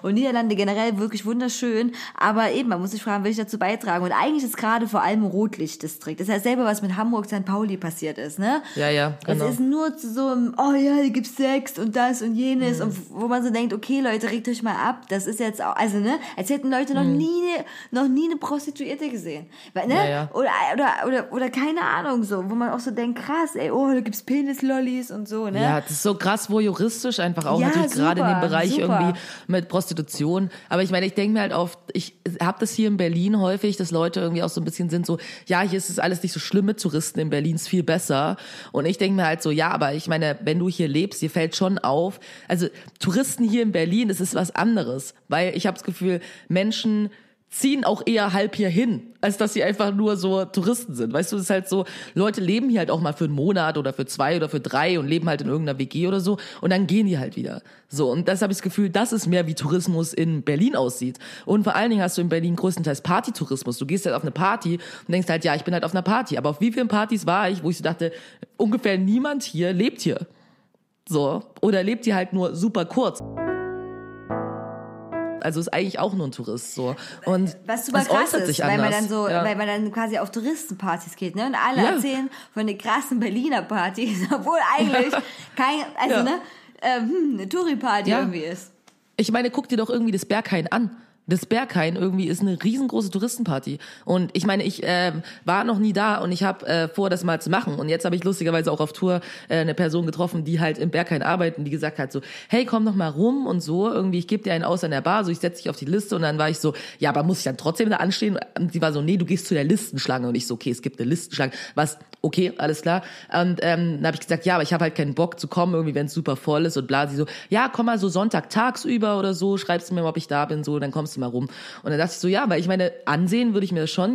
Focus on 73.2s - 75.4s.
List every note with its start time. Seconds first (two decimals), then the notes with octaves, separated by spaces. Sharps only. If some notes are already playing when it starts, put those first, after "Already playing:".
Already playing: A1 A2
73.37 E4
73.47 F#4
74.30 A2 E3 B3
75.12 E4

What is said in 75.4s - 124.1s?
Also ist eigentlich auch nur ein Tourist. So. Und Was super krass ist, sich weil man dann so, Ja. weil man dann quasi auf Touristenpartys geht, ne? Und alle Ja. erzählen von den krassen Berliner Partys, obwohl eigentlich kein, also Ja. ne, ähm, hm, eine Touri-Party irgendwie ist. Ich meine, guck dir doch irgendwie das Berghain an. Das Berghain irgendwie ist eine riesengroße Touristenparty. Und ich meine, ich äh, war noch nie da und ich habe äh, vor, das mal zu machen. Und jetzt habe ich lustigerweise auch auf Tour äh, eine Person getroffen, die halt im Berghain arbeitet, die gesagt hat so, hey, komm doch mal rum und so. Irgendwie, ich gebe dir einen aus an der Bar, so ich setze dich auf die Liste. Und dann war ich so, ja, aber muss ich dann trotzdem da anstehen? Und die war so, nee, du gehst zu der Listenschlange. Und ich so, okay, es gibt eine Listenschlange. Was, okay, alles klar. Und ähm, dann habe ich gesagt, ja, aber ich habe halt keinen Bock zu kommen, irgendwie, wenn es super voll ist und bla. Sie so, ja, komm mal so Sonntag tagsüber oder so, schreibst du mir ob ich da bin, so, dann kommst mal rum. Und dann dachte ich so, ja, weil ich meine, ansehen würde ich mir das schon